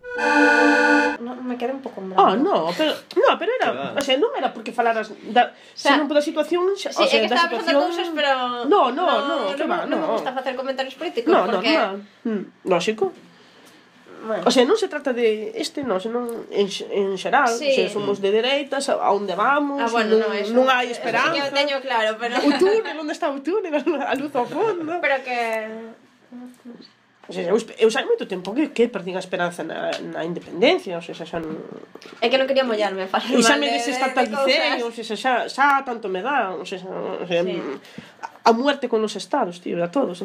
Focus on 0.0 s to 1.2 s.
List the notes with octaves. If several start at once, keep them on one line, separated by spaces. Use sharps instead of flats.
B4
A#3 D4 B4 G#5 A5 G6